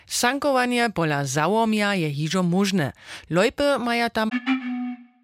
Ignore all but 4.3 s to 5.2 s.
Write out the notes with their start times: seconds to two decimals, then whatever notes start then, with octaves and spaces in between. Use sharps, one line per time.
4.32 B3
4.46 C4
4.61 B3